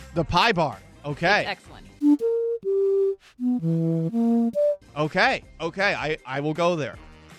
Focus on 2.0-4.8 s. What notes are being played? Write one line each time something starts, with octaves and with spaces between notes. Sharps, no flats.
D4
A#4
G4
B3
E3
A#3
D5